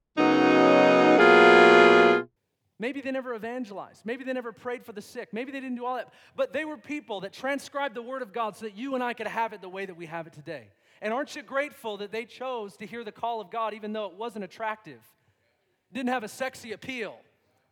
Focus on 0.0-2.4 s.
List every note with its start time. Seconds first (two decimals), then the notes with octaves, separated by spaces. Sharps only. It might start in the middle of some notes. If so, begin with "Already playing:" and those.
0.18 F#2 C#3 F#3 B3 D#4
1.18 B2 F#3 A#3 F4 G#4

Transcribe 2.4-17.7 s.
Maybe they never evangelized. Maybe they never prayed for the sick. Maybe they didn't do all that. But they were people that transcribed the Word of God so that you and I could have it the way that we have it today. And aren't you grateful that they chose to hear the call of God even though it wasn't attractive? Didn't have a sexy appeal.